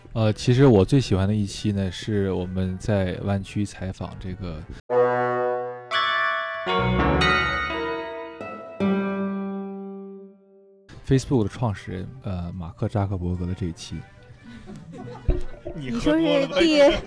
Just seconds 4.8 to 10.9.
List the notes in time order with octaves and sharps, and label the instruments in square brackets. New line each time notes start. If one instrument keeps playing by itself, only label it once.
[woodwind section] B2
[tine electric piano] E5 C#6 D6 F#6 G#6 A6
F#3 F#4 A#4 C#6
B1 F#3
D2 D3 E3 F#3 C#4
D#6 F6 F#6 A#6 B6 C#7
E4 A#4
[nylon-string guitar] E5
G3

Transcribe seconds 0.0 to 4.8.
呃，其实我最喜欢的一期呢，是我们在湾区采访这个